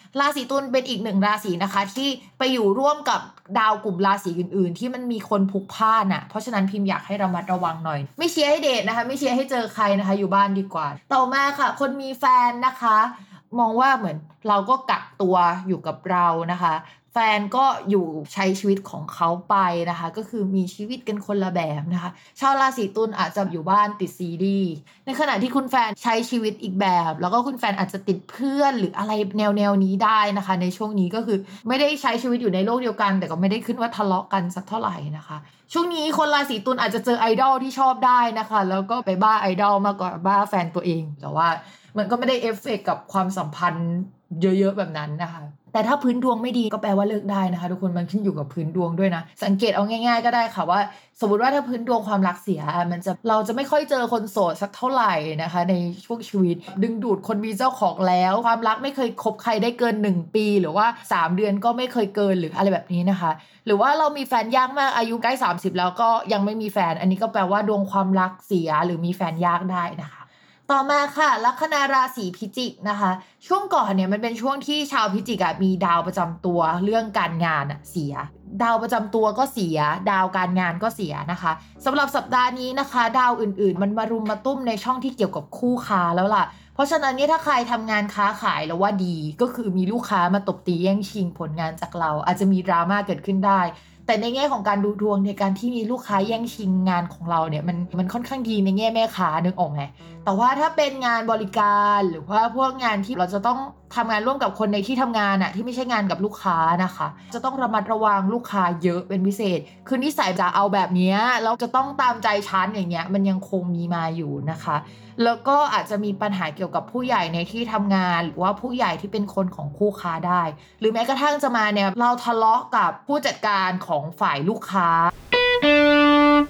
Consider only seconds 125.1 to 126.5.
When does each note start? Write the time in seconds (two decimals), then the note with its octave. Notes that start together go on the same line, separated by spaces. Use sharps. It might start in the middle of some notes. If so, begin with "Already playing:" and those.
125.34 B4
125.63 D4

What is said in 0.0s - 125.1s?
ราศีตุลเป็นอีกหนึ่งราศีนะคะ ที่ไปอยู่ร่วมกับดาวกลุ่มราศีอื่น ๆ ที่มันมีคนพุกพ่านอะ่ะ เพราะฉะนั้นพิมพ์อยากให้ระมัดระวังหน่อย ไม่เชียร์ให้เดทนะคะ ไม่เชียร์ให้เจอใครนะคะ อยู่บ้านดีกว่า ต่อมาค่ะ คนมีแฟนนะคะมองว่าเหมือนเราก็กักตัวอยู่กับเรานะคะแฟนก็อยู่ใช้ชีวิตของเขาไปนะคะ ก็คือมีชีวิตกันคนละแบบนะคะ ชาวราศีตุลอาจจะอยู่บ้านติดซีรีส์ในขณะที่คุณแฟนใช้ชีวิตอีกแบบ แล้วก็คุณแฟนอาจจะติดเพื่อนหรืออะไรแนวแนวนี้ได้นะคะ ในช่วงนี้ก็คือไม่ได้ใช้ชีวิตอยู่ในโลกเดียวกัน แต่ก็ไม่ได้ขึ้นว่าทะเลาะกันสักเท่าไหร่นะคะช่วงนี้คนราศีตุลอาจจะเจอไอดอลที่ชอบได้นะคะ แล้วก็ไปบ้าไอดอลมากกว่าบ้าแฟนตัวเองแต่ว่ามันก็ไม่ได้เอฟเฟกกับความสัมพันธ์เยอะๆแบบนั้นนะคะแต่ถ้าพื้นดวงไม่ดีก็แปลว่าเลิกได้นะคะ ทุกคนมันขึ้นอยู่กับพื้นดวงด้วยนะ สังเกตเอาง่าย ๆ ก็ได้ค่ะว่าสมมติว่าถ้าพื้นดวงความรักเสียมันจะเราจะไม่ค่อยเจอคนโสดสักเท่าไหร่ นะคะ ในช่วงชีวิต ดึงดูดคนมีเจ้าของแล้ว ความรักไม่เคยคบใครได้เกิน 1 ปี หรือว่า 3 เดือนก็ไม่เคยเกินหรืออะไรแบบนี้นะคะ หรือว่าเรามีแฟนยากมากอายุใกล้ 30 แล้วก็ยังไม่มีแฟน อันนี้ก็แปลว่าดวงความรักเสียหรือมีแฟนยากได้นะคะ ต่อมาค่ะ ลัคนาราศีพิจิกนะคะช่วงก่อนเนี่ยมันเป็นช่วงที่ชาวพิจิกอะมีดาวประจำตัวเรื่องการงานอะเสียดาวประจำตัวก็เสียดาวการงานก็เสียนะคะสำหรับสัปดาห์นี้นะคะ ดาวอื่นๆ มันมารุมมาตุ้มในช่องที่เกี่ยวกับคู่ค้าแล้วล่ะเพราะฉะนั้นเนี่ยถ้าใครทำงานค้าขายแล้วว่าดีก็คือมีลูกค้ามาตบตีแย่งชิงผลงานจากเรา อาจจะมีดราม่าเกิดขึ้นได้แต่ในแง่ของการดูดวงในการที่มีลูกค้าแย่งชิงงานของเราเนี่ยมันมันค่อนข้างดีในแง่แม่ค้านึกออกไหมแต่ว่าถ้าเป็นงานบริการหรือว่าพวกงานที่เราจะต้องทำงานร่วมกับคนในที่ทำงานอะที่ไม่ใช่งานกับลูกค้านะคะ จะต้องระมัดระวังลูกค้าเยอะเป็นพิเศษ คือนิสัยจะเอาแบบนี้แล้วจะต้องตามใจฉันอย่างเงี้ยมันยังคงมีมาอยู่นะคะแล้วก็อาจจะมีปัญหาเกี่ยวกับผู้ใหญ่ในที่ทำงาน หรือว่าผู้ใหญ่ที่เป็นคนของคู่ค้าได้หรือแม้กระทั่งจะมาเนี่ยเราทะเลาะกับผู้จัดการของฝ่ายลูกค้า